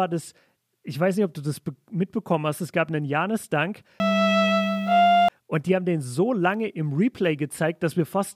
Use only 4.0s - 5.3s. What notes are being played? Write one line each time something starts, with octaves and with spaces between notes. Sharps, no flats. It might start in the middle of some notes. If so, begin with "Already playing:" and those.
Already playing: G3 E5
F5